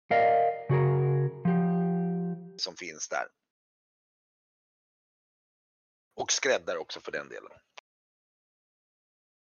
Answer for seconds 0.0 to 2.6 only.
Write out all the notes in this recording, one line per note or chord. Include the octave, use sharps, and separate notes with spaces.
A#4 D5 D#5 F5
C#3 F#4 G#4 A#4
F3 G4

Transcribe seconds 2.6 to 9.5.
som finns där. Och skräddare också för den delen.